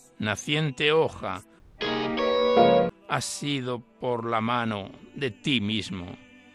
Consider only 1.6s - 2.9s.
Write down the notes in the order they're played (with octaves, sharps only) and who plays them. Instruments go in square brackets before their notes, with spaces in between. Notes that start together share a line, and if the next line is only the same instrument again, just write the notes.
[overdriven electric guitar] C2 G#4 [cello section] A#3 D#4 G4
[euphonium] B4 [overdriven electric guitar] C#5
[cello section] G2 C#3 F3 [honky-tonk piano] G#3 A#3 F4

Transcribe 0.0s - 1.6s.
naciente hoja,